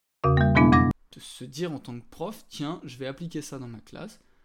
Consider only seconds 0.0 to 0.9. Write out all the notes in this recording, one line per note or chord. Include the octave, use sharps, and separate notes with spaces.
E2 C#3 F#4
G3 A#3
B2 F#3 G#3 B3 D4 E4
F2 D6 A#6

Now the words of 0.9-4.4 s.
se dire en tant que prof, tiens, je vais appliquer ça dans ma classe,